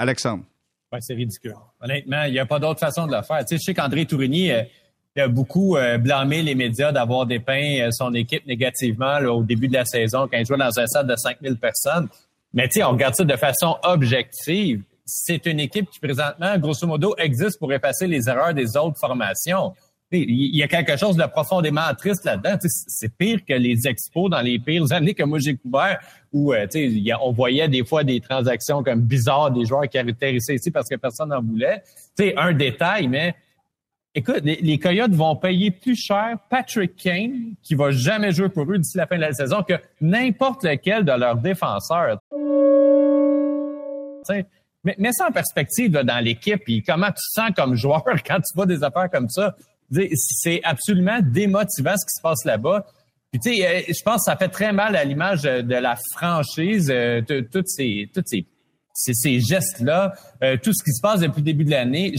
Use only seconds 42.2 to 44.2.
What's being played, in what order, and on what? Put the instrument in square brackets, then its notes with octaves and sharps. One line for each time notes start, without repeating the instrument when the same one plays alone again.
[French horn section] D4 C#5